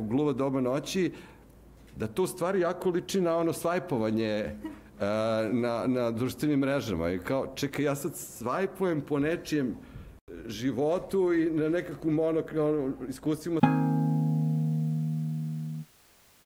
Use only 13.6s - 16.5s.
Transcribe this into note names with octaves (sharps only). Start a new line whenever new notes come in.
D#3 A#3 C4 G#5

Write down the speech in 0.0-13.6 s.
gluvo doba noći da to stvari jako liči na ono svajpovanje na, na društvenim mrežama i kao, čekaj, ja sad svajpujem po nečijem životu i na nekakvom ono, ono, iskustvima